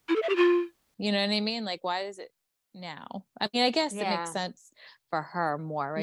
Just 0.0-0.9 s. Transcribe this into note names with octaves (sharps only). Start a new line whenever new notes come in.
E4
A4
E5
G4
F4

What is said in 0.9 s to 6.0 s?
You know what i mean? Like why is it now. I mean i guess it makes sense for her more right?